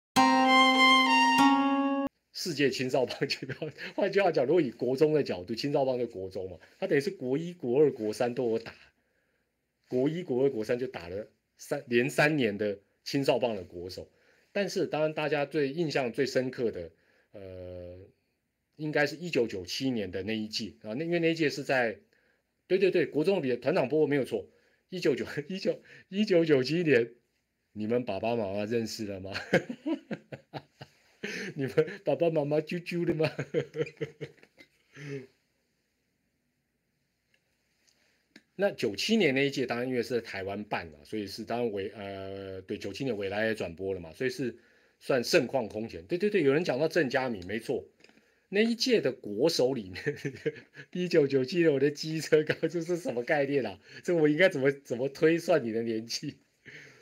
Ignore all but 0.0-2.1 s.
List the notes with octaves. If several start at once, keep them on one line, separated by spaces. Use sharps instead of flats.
C4 A#5
C6
C6
A#5
C#4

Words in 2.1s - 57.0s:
世界青少棒锦标，换句话讲，如果以国中的角度，青少棒就国中嘛，他等于是国一、国二、国三都有打，国一、国二、国三就打了三连三年的青少棒的国手。但是，当然大家最印象最深刻的，呃，应该是一九九七年的那一届啊，那因为那一届是在，对对对，国中比团长波没有错，一九九一九一九九七年，你们爸爸妈妈认识了吗？你们爸爸妈妈啾啾的吗？那九七年那一届当然因为是台湾办嘛，所以是当然伟呃对九七年伟来也转播了嘛，所以是算盛况空前。对对对，有人讲到郑嘉敏，没错，那一届的国手里面，一九九七年我的机车高这是什么概念啊？这我应该怎么怎么推算你的年纪？